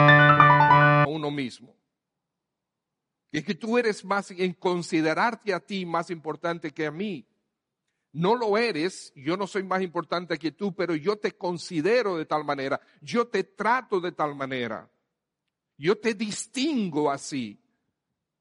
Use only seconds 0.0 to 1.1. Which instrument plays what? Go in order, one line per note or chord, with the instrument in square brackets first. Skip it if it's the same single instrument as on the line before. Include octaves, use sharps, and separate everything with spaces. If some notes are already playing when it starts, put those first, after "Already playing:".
Already playing: [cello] D3
[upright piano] A6
F#6
E6
[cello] D3 [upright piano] D6
[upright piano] B5
A5
[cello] D3 [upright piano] B5
[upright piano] F#6